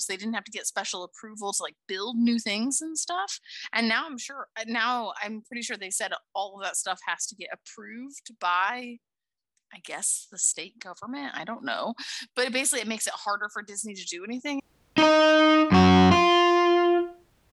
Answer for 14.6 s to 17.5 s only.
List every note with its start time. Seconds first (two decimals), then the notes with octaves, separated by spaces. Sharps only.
14.98 D#4 D#5
15.72 F#2 F#4
16.11 F4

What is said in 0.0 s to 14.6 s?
They didn't have to get special approval to like build new things and stuff. And now I'm sure now I'm pretty sure they said all of that stuff has to get approved by I guess the state government. I don't know. But basically, it makes it harder for Disney to do anything.